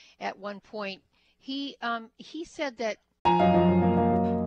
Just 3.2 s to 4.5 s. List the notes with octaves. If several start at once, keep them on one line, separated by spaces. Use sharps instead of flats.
F3 G#5 A#5
F#2 D#5 F5
F3 D#5
F#2
A#3
A#3
F#2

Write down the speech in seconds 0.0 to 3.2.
at one point, he um, he said that